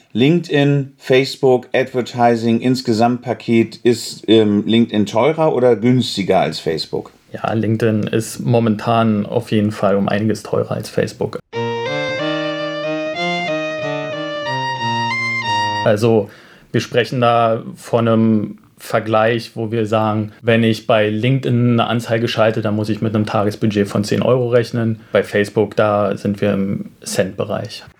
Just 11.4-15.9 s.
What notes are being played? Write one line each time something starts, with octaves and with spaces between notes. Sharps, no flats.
A#2 A#4
D3 C5
D#3 D5
D#3 D#5
F3 F5
D#3 D#5
D3 D#5
D#3 D5
C3 A#5
A#2 A#5
C6
G#2 A#5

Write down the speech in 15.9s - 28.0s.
Also wir sprechen da von einem Vergleich, wo wir sagen, wenn ich bei LinkedIn eine Anzeige schalte, dann muss ich mit einem Tagesbudget von 10 Euro rechnen. Bei Facebook, da sind wir im Cent-Bereich.